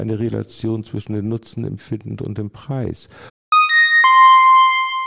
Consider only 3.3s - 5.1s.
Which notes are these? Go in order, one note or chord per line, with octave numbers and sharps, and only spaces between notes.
D#6
A#6
C6